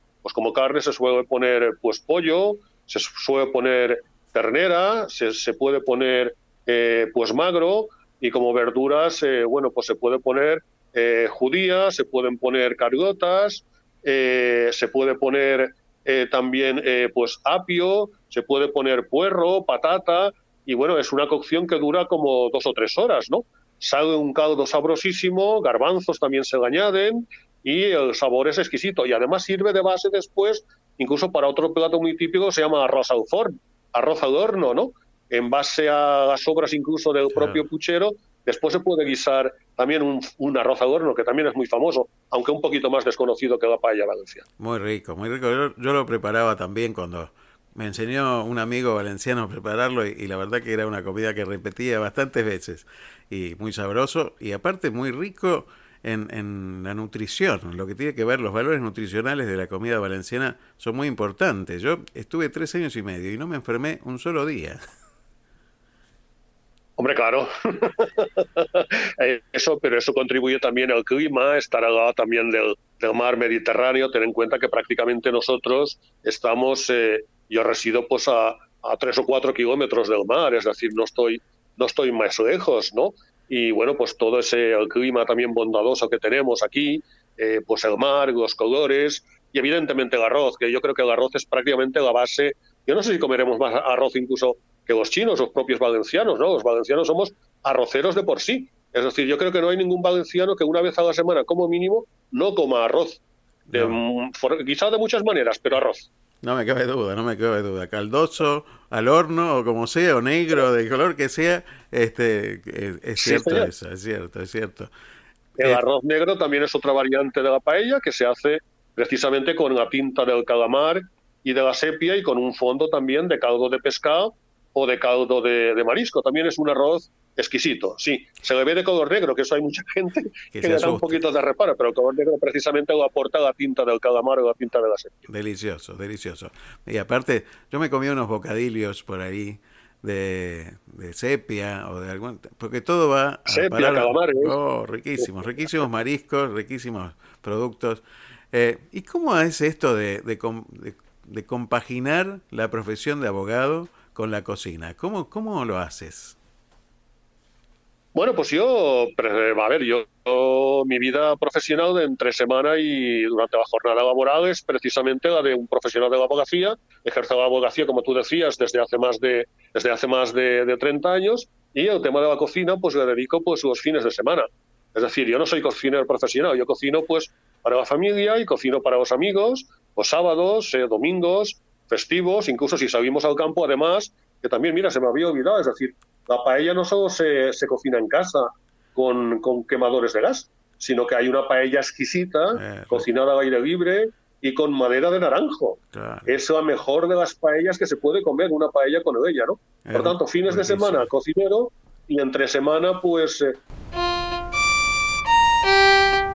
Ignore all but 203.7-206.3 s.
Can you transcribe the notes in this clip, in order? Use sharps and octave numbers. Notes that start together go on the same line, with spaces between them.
F4
D6
A#5
G4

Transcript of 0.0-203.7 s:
pues como carne se suele poner pues pollo, se suele poner ternera, se, puede poner eh, pues magro y como verduras, eh, bueno, pues se puede poner eh, judías, se pueden poner cargotas, se puede poner también pues apio, se puede poner puerro, patata y bueno, es una cocción que dura como dos o tres horas, ¿no? Sale un caldo sabrosísimo, garbanzos también se le añaden, y el sabor es exquisito. Y además sirve de base después, incluso para otro plato muy típico, se llama arroz al forno, arroz al horno, ¿no? En base a las obras incluso del propio puchero, después se puede guisar también un, arroz al horno, que también es muy famoso, aunque un poquito más desconocido que la paella valenciana. Muy rico, muy rico. Yo, lo preparaba también cuando me enseñó un amigo valenciano a prepararlo y, y, la verdad que era una comida que repetía bastantes veces y muy sabroso y aparte muy rico en, la nutrición, lo que tiene que ver, los valores nutricionales de la comida valenciana son muy importantes. Yo estuve tres años y medio y no me enfermé un solo día. Hombre, claro. Eh, eso, pero eso contribuye también al clima, estar al lado también del, mar Mediterráneo. Ten en cuenta que prácticamente nosotros estamos, eh, yo resido pues a, a, tres o cuatro kilómetros del mar, es decir, no estoy, no estoy más lejos, ¿no? y bueno, pues todo ese clima también bondadoso que tenemos aquí, eh, pues el mar, los colores y evidentemente el arroz, que yo creo que el arroz es prácticamente la base. Yo no sé si comeremos más arroz incluso que los chinos, los propios valencianos, ¿no? Los valencianos somos arroceros de por sí. Es decir, yo creo que no hay ningún valenciano que una vez a la semana, como mínimo, no coma arroz. De, quizá de muchas maneras, pero arroz. No me cabe duda, no me cabe duda. Caldoso, al horno, o como sea, o negro, de color que sea, este, es, cierto eso, es cierto, es cierto. El eh, arroz negro también es otra variante de la paella que se hace precisamente con la pinta del calamar y de la sepia y con un fondo también de caldo de pescado o de caldo de marisco. También es un arroz exquisito, sí. Se le ve de color negro, que eso hay mucha gente que, le da un poquito de reparo, pero el color negro precisamente lo aporta la tinta del calamar o la tinta de la sepia. Delicioso, delicioso. Y aparte, yo me comí unos bocadillos por ahí de, sepia o de algún... Porque todo va a sepia, calamar, ¿eh? Oh, riquísimos, riquísimos mariscos, riquísimos productos. Eh, ¿Y cómo es esto de, de, compaginar la profesión de abogado con la cocina? ¿Cómo, cómo lo haces? Bueno, pues yo, a ver, yo, mi vida profesional de entre semana y durante la jornada laboral es precisamente la de un profesional de la abogacía. Ejerzo la abogacía, como tú decías, desde hace más de, desde hace más de 30 años y el tema de la cocina, pues le dedico pues los fines de semana. Es decir, yo no soy cocinero profesional, yo cocino pues para la familia y cocino para los amigos, los sábados, eh, domingos, festivos, incluso si salimos al campo, además, que también, mira, se me había olvidado, es decir, la paella no solo se, se cocina en casa con, con, quemadores de gas, sino que hay una paella exquisita, eh, cocinada al aire libre y con madera de naranjo. Es la mejor de las paellas que se puede comer, una paella con ella, ¿no? Por eh, tanto, fines de semana cocinero y entre semana, pues, eh,